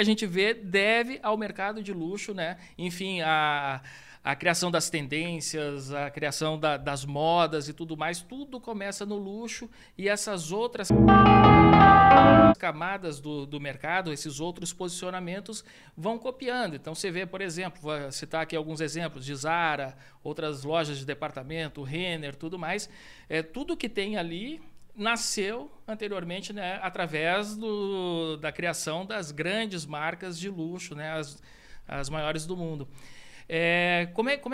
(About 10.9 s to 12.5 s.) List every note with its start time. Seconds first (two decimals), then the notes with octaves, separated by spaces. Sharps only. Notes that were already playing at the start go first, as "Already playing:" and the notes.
Already playing: C2 A#2 G#3 E4
11.08 G4
11.26 G#4
11.44 E1 E2 E3 G#4
11.73 G#4
11.80 G4
12.11 C#4
12.17 A#1 G#2 F3 C4 E4